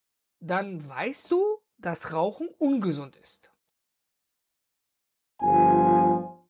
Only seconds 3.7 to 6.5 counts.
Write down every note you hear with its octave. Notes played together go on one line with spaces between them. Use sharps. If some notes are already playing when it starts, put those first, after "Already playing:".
G1 F3 G#5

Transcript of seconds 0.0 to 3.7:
dann weißt du, dass Rauchen ungesund ist.